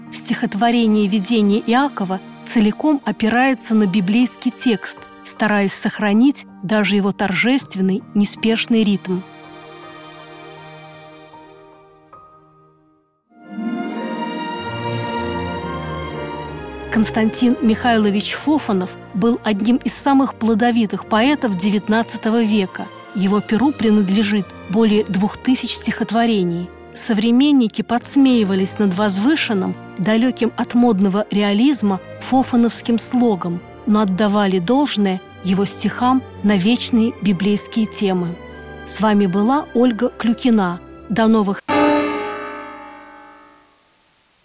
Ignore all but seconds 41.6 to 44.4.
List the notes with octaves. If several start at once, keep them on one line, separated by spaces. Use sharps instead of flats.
G#1 D4 G#4